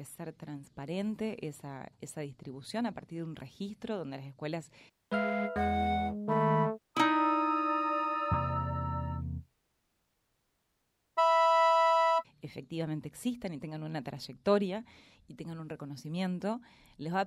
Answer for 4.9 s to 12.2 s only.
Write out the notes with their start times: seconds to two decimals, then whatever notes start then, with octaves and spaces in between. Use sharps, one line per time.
5.12 G#3 B4 E5 F5 F6
5.56 E2 G#3 F#5
6.28 D#3 A3 B5
6.96 D#4 E4 D5 A#5 D#6 E6
8.31 E2 C3 A#3
11.18 E5 B5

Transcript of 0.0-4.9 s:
que ser transparente esa, esa distribución a partir de un registro donde las escuelas